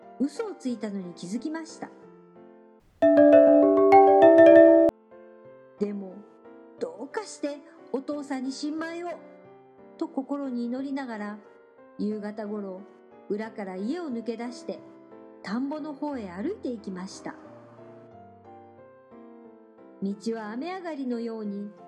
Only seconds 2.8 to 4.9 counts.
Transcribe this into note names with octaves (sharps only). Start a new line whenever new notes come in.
D4 E5
D4 D5
C5 E5
D4
G4
G4
G4 G5
D5
E4 E5
E4 E5
D5
E4 E5
E4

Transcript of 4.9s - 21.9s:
でも、どうかしてお父さんに新米を、と心に祈りながら、夕方頃、裏から家を抜け出して、田んぼの方へ歩いて行きました。道は雨上がりのように